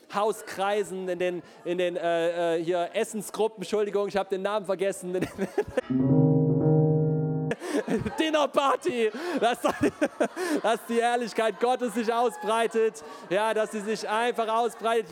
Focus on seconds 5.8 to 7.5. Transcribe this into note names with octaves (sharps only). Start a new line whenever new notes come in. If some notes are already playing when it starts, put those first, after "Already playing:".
C3
C#3
D#3
C#3
D#3